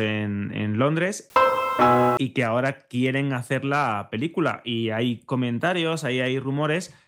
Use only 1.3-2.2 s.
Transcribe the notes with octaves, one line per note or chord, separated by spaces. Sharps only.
C5 E6
B2 F#4 G#5 E6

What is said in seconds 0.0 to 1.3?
en, Londres